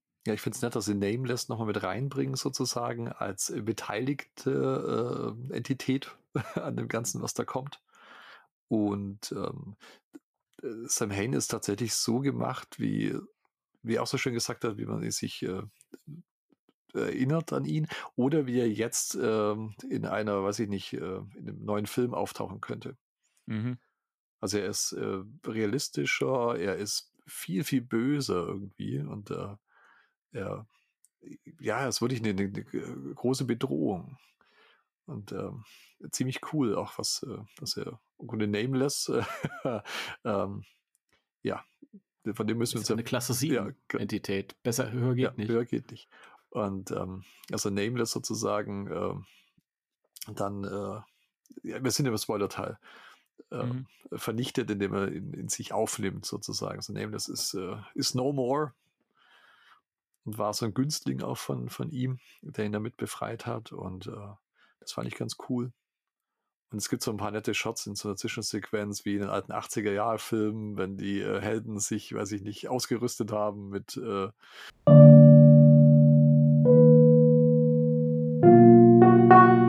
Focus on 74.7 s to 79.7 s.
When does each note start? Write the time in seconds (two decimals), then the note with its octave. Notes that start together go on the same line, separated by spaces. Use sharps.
74.87 D3 F#3 A#3 D5
76.65 D#3 A#3 B4
78.42 B2 F#3 A#3 F4
79.02 F#4
79.31 F#4